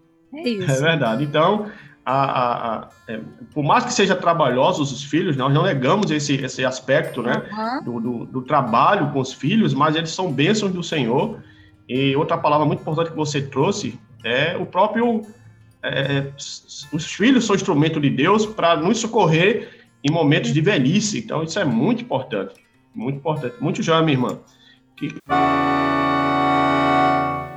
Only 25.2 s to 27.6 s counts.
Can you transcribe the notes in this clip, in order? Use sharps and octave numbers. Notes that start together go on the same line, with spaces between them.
E2 C#3 F#4 D5 E5 F#5